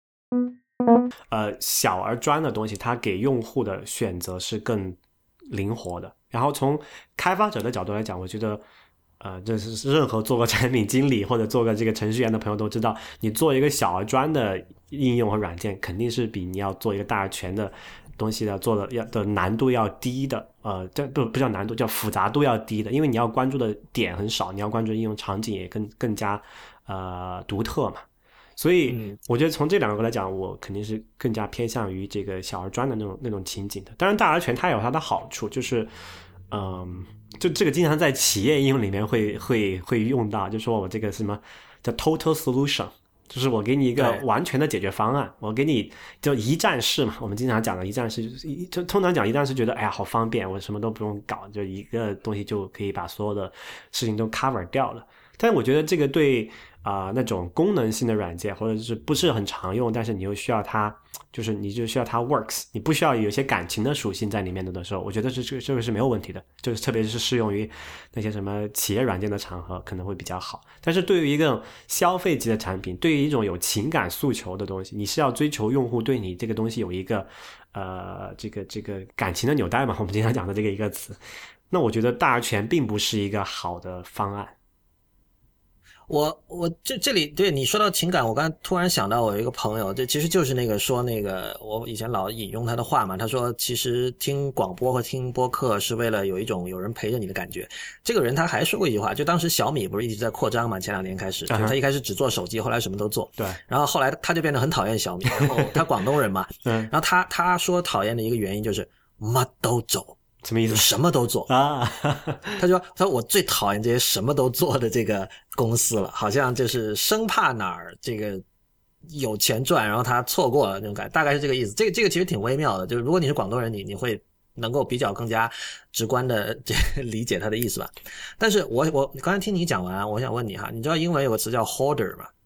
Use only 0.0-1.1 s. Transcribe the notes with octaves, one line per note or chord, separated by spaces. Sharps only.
B3
B3
A#3
B3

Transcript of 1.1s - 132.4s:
呃，小而专的东西，它给用户的选择是更灵活的。然后从开发者的角度来讲，我觉得，呃，这是任何做过产品经理或者做个这个程序员的朋友都知道，你做一个小而专的应用和软件，肯定是比你要做一个大而全的东西要做的要的难度要低的。呃，这不不叫难度，叫复杂度要低的，因为你要关注的点很少，你要关注应用场景也更更加呃独特嘛。所以嗯我觉得从这两个来讲，我肯定是更加偏向于这个小而专的那种那种情景的。当然，大而全它有它的好处，就是嗯，就这个经常在企业应用里面会会会用到，就说我这个什么 叫 total solution。就是我给你一个完全的解决方案，我给你就一站式嘛。我们经常讲的一站式，就是一就通常讲一站式，觉得哎呀好方便，我什么都不用搞，就一个东西就可以把所有的 事情都 cover 掉了。但是我觉得这个对啊、那种功能性的软件，或者是不是很常用，但是你又需要它，就是你就需要它 works，你不需要有一些感情的属性在里面的的时候，我觉得这这个这个是没有问题的，就是特别是适用于 那些什么企业软件的场合可能会比较好。但是对于一个消费级的产品，对于一种有情感诉求的东西，你是要追求用户对你这个东西有一个呃这个这个感情的纽带嘛？我们经常讲的这个一个词，那我觉得大而全并不是一个好的方案。我我这这里对你说到情感，我刚才突然想到，我有一个朋友，这其实就是那个说那个我以前老引用他的话嘛，他说其实听广播和听播客是为了有一种有人陪着你的感觉。这个人他还说过一句话，就当时小米不是一直在扩张嘛，前两年开始，他一开始只做手机，后来什么都做，对，然后后来他就变得很讨厌小米，然后他广东人嘛， 嗯，然后他他说讨厌的一个原因就是乜都走，什么意思什么都做。啊？他说：“他说我最讨厌这些什么都做的这个公司了，好像就是生怕哪儿这个有钱赚，然后他错过了那种感觉，大概是这个意思。这个这个其实挺微妙的，就是如果你是广东人，你你会能够比较更加直观的这理解他的意思吧。但是我我刚才听你讲完，我想问你哈，你知道英文有个词叫 hoarder 吗？